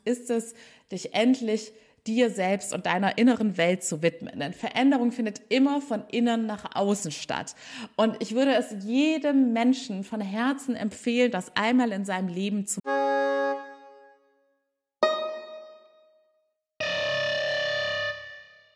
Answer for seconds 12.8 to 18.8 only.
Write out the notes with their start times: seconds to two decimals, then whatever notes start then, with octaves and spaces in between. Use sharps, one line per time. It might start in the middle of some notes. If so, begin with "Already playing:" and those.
12.86 C#4 G#4
15.03 D#5
16.81 D5 D#5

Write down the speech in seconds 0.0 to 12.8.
ist es, dich endlich dir selbst und deiner inneren Welt zu widmen. Denn Veränderung findet immer von innen nach außen statt. Und ich würde es jedem Menschen von Herzen empfehlen, das einmal in seinem Leben zu